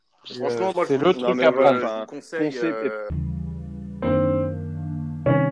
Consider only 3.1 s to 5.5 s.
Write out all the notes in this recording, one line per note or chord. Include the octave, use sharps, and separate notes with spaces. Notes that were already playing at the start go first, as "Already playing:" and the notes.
Already playing: D#2 C#3 E3 G3
F#2 D#3 F#3 A#3 C4 D4
C3 D#3 G3 C#4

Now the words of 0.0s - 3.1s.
Franchement, c'est le truc à prendre. conseil,